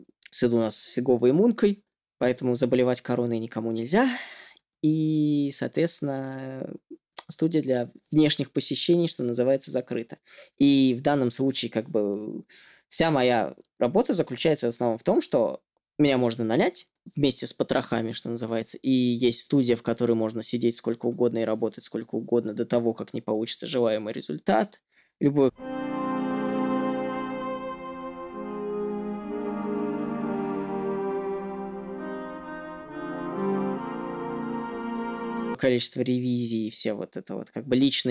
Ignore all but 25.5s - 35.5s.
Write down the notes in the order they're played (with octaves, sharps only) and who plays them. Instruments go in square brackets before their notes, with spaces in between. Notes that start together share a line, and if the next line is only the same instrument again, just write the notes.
[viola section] D3 F3 G#3 C4 D4 C5
F3 C4
G#3 G#4
D#3 A#3 D4
G3 G4
F3 C4
D#4
D#4
D3 F3 C4 D#4
G3 G4
A#3 A#4
F3 G#3 C4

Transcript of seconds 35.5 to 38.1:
количество ревизий и все вот это вот, как бы лично,